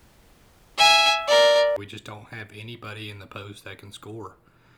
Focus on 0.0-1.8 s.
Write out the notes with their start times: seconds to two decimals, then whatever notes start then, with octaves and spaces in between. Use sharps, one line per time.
0.77 E5 G#5
1.28 A#4 D5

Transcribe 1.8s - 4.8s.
We just don't have anybody in the post that can score,